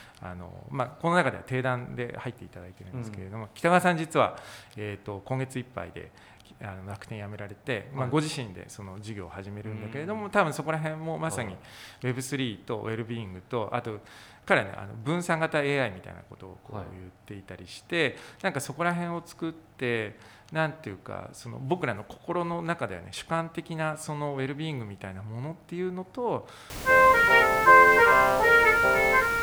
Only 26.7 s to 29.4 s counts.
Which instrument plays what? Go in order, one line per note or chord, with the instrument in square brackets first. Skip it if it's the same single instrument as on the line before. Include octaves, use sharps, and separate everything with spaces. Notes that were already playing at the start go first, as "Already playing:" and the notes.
[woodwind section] F2 C5
A#4
C3 G3 A#4
A4
F2 C5
C5
A#4
C3 G3 C5
A4
F2 A#4
A4
A#4
C3 G3
A4
C5
A#4